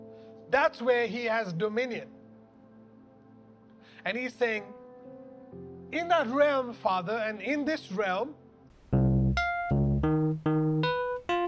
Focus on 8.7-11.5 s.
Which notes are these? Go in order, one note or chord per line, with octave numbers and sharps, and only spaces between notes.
C2
F5
C#2
D#3
D#3
B4
F4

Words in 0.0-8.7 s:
That's where he has dominion. And he's saying, In that realm, Father, and in this realm,